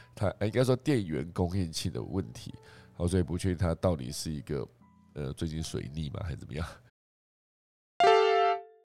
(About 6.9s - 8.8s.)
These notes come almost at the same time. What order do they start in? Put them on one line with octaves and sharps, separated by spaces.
F5 G4 A4